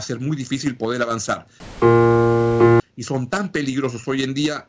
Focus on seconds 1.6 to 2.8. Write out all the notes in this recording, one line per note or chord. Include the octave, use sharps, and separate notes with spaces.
A#2
A#2